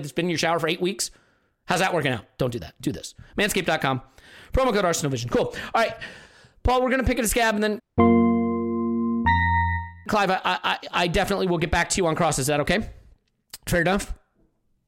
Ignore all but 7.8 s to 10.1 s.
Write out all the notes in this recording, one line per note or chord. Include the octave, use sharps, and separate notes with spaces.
F#2 A#3 F4 C6
F2 A#5 A#6 B6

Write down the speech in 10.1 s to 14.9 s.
Clive, I, I, I definitely will get back to you on crosses. Is that okay? Fair enough?